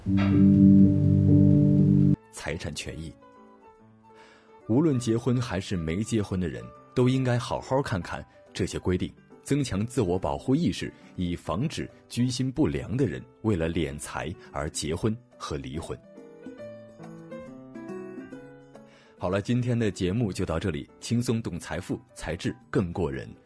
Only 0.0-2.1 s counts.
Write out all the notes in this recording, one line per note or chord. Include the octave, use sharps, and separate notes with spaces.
G2
D3 G3
G2
D3 G3
G2
D3 G3
G2
D3 G3